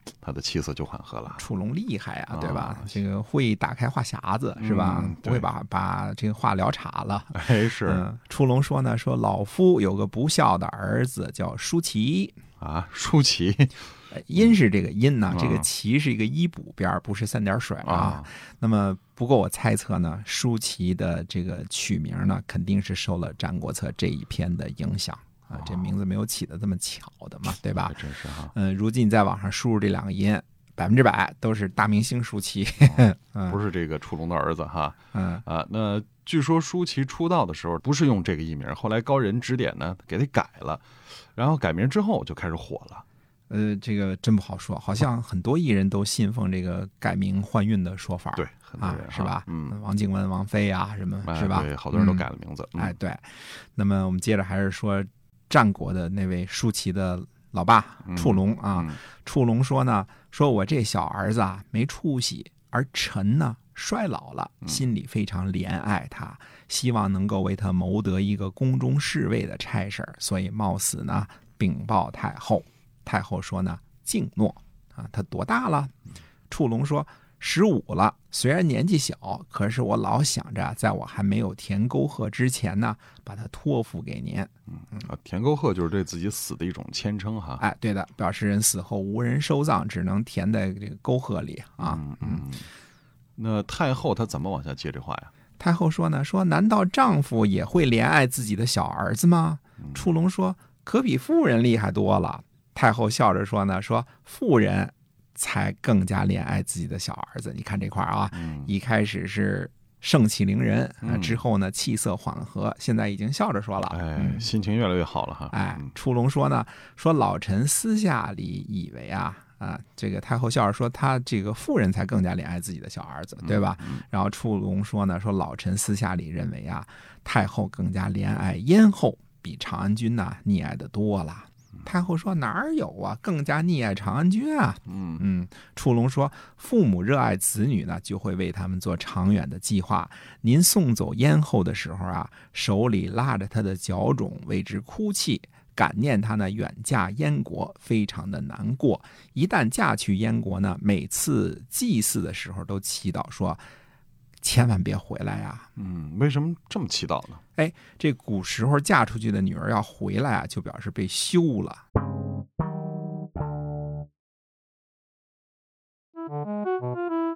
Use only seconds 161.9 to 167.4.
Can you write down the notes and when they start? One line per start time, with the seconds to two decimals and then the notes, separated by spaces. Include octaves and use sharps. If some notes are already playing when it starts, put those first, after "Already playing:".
161.95 G2 C#3 G#3 C4
162.59 D#3 F#3 G3
163.36 D2 D3
166.16 E4
166.29 D3
166.45 G#3
166.65 F#4
166.82 B2
166.95 F4
167.09 E4